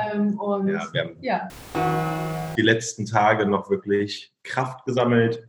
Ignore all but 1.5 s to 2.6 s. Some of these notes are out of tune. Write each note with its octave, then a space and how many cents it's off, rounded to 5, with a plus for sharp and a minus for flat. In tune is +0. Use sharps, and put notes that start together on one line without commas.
D#3 +45 F#3 -40 F#4 -25